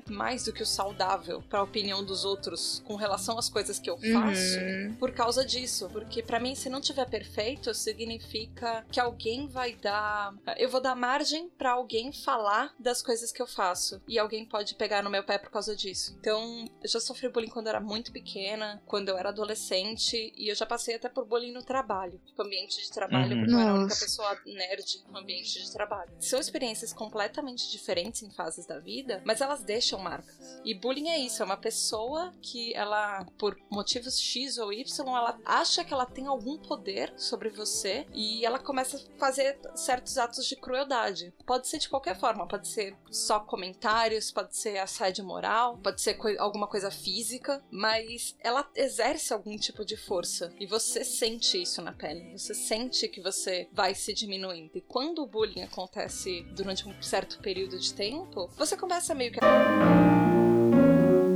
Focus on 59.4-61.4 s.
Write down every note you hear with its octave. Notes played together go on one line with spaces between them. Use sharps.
A2 C4 D5 D#5
G#2
A#1 D4
A#2
E2 C#4
F#3